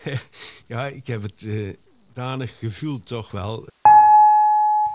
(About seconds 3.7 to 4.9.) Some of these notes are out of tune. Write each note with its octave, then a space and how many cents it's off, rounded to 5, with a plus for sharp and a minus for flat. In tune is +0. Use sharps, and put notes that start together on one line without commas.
G#5 +35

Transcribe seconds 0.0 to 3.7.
ja, ik heb het uh, danig gevoeld toch wel.